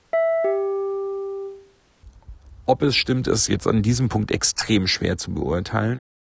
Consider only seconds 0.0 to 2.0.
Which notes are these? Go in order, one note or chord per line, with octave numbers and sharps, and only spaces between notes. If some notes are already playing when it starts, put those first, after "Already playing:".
E5
G4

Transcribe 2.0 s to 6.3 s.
Ob es stimmt, ist jetzt an diesem Punkt extrem schwer zu beurteilen.